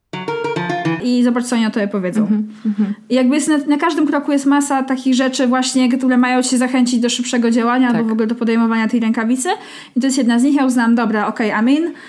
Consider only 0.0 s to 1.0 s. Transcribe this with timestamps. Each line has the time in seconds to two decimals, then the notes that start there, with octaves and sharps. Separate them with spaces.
0.13 F#3
0.28 A#4
0.44 A#4
0.56 F3
0.69 F4
0.85 E3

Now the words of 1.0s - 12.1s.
i zobacz, co oni o tobie powiedzą. Mm -hmm. I jakby jest na, na, każdym kroku jest masa takich rzeczy właśnie, które mają cię zachęcić do szybszego działania, tak. albo w ogóle do podejmowania tej rękawicy. I to jest jedna z nich. Ja uznałam, dobra, okej, okay, amin.